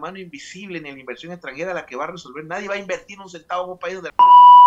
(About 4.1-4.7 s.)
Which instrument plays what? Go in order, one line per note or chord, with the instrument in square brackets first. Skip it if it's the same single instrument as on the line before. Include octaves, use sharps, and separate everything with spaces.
[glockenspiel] B5